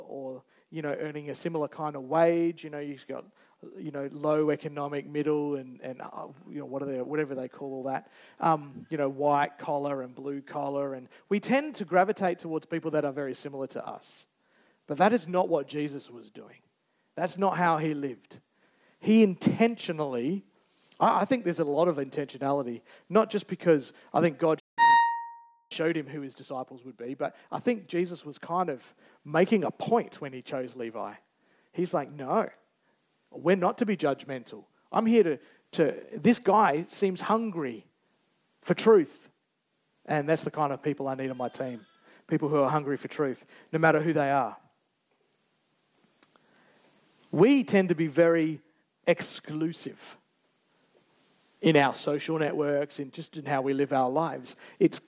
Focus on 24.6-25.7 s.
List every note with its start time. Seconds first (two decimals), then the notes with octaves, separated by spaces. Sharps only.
24.79 A#5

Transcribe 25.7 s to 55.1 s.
showed him who his disciples would be, but I think Jesus was kind of making a point when he chose Levi. He's like, no, we're not to be judgmental. I'm here to, to this guy seems hungry for truth. And that's the kind of people I need on my team people who are hungry for truth, no matter who they are. We tend to be very exclusive in our social networks, in just in how we live our lives. It